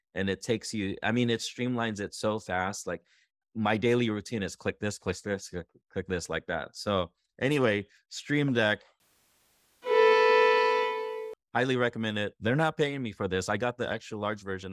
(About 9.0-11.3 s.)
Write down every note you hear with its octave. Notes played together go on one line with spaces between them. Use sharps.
A4 B4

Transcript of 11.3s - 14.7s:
highly recommend it. They're not paying me for this. I got the extra large version.